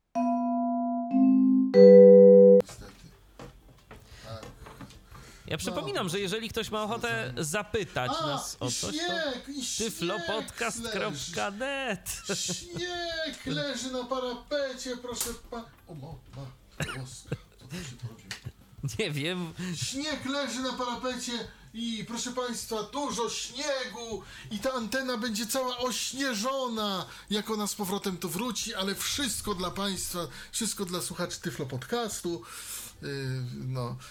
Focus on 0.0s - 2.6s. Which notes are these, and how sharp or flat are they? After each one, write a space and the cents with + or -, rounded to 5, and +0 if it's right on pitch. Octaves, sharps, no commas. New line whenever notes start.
B3 +0 F5 -25
G#3 +0 C4 +0
G3 -25 G4 +40 B4 +0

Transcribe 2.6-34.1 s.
Niestety. Ja przypominam, że jeżeli ktoś ma ochotę zapytać nas o coś, to śnieg, śnieg tyflopodcast.net leży. Śnieg leży na parapecie, proszę pa... O, ma, boska, się porobiło? Nie wiem, Śnieg leży na parapecie i proszę Państwa, dużo śniegu i ta antena będzie cała ośnieżona, jak ona z powrotem tu wróci, ale wszystko dla Państwa, wszystko dla słuchaczy Tyflo Podcastu. Yy, no,